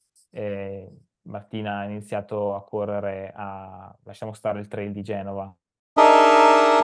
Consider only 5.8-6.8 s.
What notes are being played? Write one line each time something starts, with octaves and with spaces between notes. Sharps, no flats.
D4 D#4 G#4 A#4 D#5 E5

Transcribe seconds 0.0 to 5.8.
eh, Martina ha iniziato a correre a, lasciamo stare il trail di Genova,